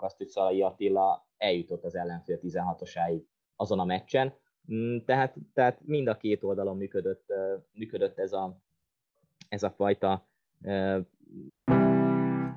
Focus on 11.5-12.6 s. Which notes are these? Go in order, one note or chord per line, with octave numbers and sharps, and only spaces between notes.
C3 E3 G3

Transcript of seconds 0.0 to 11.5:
azt, hogy Szalai Attila eljutott az ellenfél 16-osáig azon a meccsen, mm, tehát, tehát mind a két oldalon működött, működött ez, a, ez a fajta